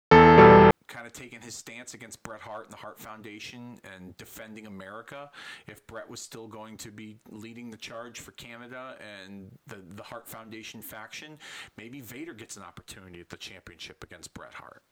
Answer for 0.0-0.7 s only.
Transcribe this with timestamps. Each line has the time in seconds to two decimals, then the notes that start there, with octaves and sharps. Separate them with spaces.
0.11 E2 A4
0.37 B2 G3 A4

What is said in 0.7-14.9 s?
kind of taken his stance against Bret Hart and the Hart Foundation and defending America. If Bret was still going to be leading the charge for Canada and the, the Hart Foundation faction, maybe Vader gets an opportunity at the championship against Bret Hart.